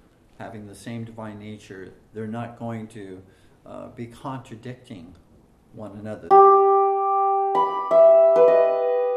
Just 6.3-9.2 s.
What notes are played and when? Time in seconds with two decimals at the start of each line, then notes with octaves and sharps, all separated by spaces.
6.31 G4
7.55 B5
7.91 E5
8.36 B4
8.48 D#5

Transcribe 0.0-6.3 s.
having the same divine nature. They're not going to uh, be contradicting one another.